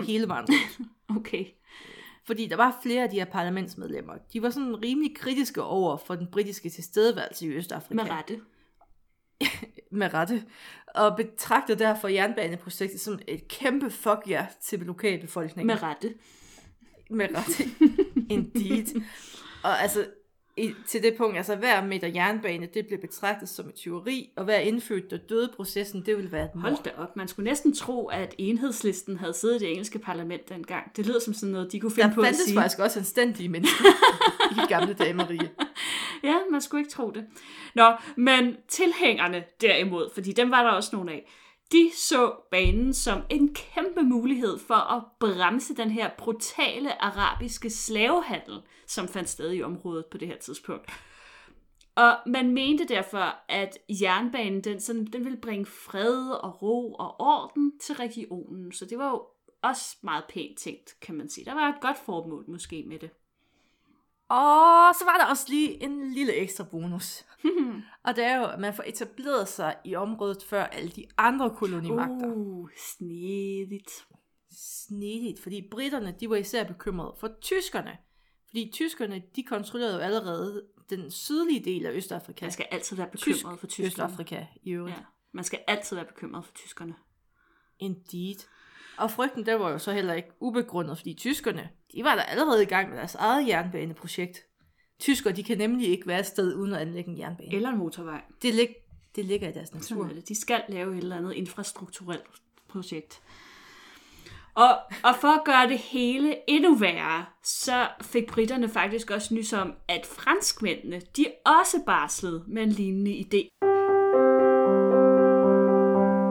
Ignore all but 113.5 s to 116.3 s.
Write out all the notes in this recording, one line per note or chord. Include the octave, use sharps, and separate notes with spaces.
G4
G4
C4
G4
G3
C4
G4
G3
G4
G3